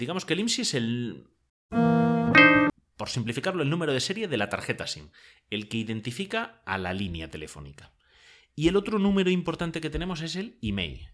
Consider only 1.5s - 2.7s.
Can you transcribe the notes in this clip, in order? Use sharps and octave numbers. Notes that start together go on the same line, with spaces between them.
E3 A#3
D4 D#4 C5